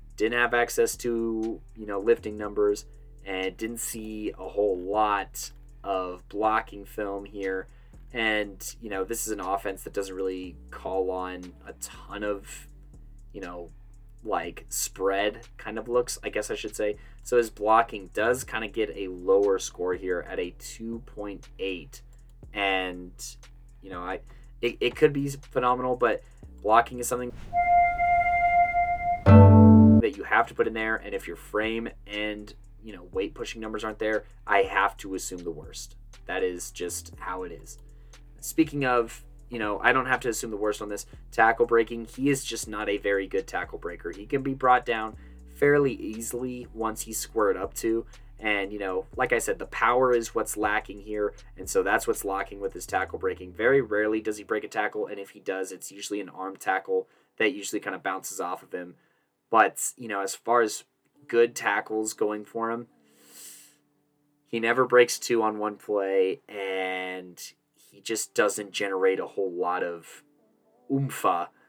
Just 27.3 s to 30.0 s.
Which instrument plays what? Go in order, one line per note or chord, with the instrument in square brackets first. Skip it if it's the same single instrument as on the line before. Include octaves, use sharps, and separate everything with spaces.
[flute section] F5
[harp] G2 A3